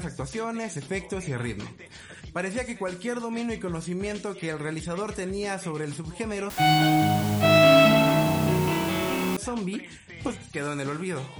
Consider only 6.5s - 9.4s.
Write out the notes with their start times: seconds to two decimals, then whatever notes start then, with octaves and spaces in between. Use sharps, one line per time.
6.59 D#3 F#5
6.80 D#4
7.01 G#2
7.22 G#2
7.43 D#3 E5
7.63 C#4
7.85 A3
8.06 D#3
8.26 F#2
8.47 F#3
8.68 E4
8.89 F#3
9.10 C4